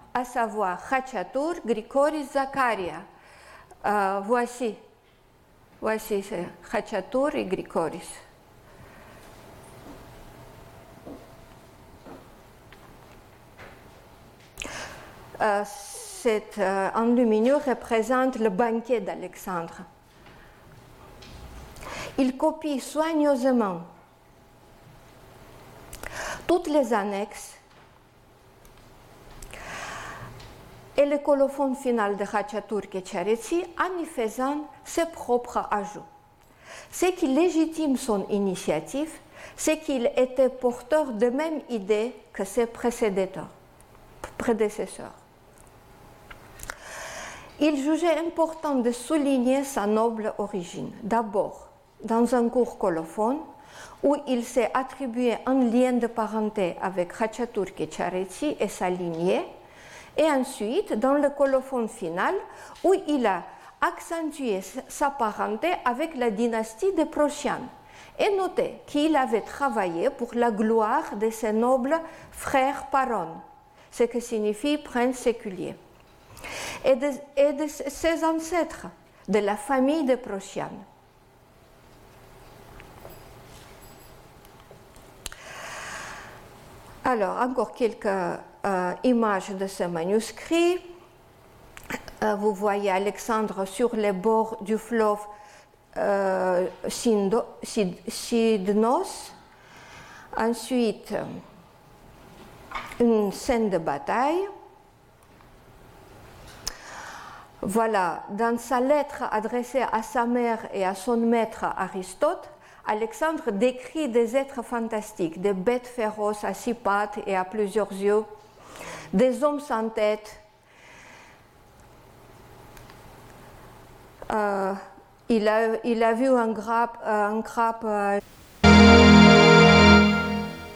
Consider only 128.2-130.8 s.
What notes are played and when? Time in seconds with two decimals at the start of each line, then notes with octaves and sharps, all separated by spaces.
128.64 E2 G#3 A#4 F5 F6 D7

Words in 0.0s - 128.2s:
à savoir Khachatur Grigoris Zakaria. Euh, voici, voici c'est Khachatur et Grigoris. Euh, cette euh, enluminure représente le banquet d'Alexandre. Il copie soigneusement toutes les annexes et le colophone final de Kecharetsi en y faisant ses propres ajouts. Ce qui légitime son initiative, c'est qu'il était porteur de même idée que ses prédécesseurs. Il jugeait important de souligner sa noble origine. D'abord, dans un cours colophone, où il s'est attribué un lien de parenté avec Khachatur Kecharetsi et sa lignée, et ensuite dans le colophone final, où il a accentuait sa parenté avec la dynastie des Prochianes et notait qu'il avait travaillé pour la gloire de ses nobles frères parons, ce qui signifie prince séculier, et de, de ses ancêtres de la famille des Prochianes. Alors, encore quelques euh, images de ce manuscrit. Euh, vous voyez Alexandre sur les bords du fleuve euh, Sidnos. Ensuite, une scène de bataille. Voilà, dans sa lettre adressée à sa mère et à son maître Aristote, Alexandre décrit des êtres fantastiques, des bêtes féroces à six pattes et à plusieurs yeux, des hommes sans tête. Euh, il, a, vu un crabe, euh,